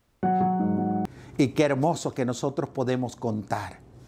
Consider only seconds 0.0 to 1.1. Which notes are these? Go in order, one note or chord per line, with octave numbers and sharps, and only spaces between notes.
F#3 F#5
F#3
G#2
F#3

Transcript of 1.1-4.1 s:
Y qué hermoso que nosotros podemos contar